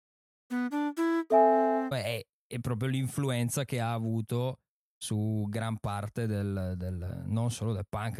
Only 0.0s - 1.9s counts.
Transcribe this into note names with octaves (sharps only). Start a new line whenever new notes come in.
B3
D4
E4
C4 A4 E5 G#5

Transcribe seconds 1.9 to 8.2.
è, è proprio l'influenza che ha avuto su gran parte del, del- non solo del punk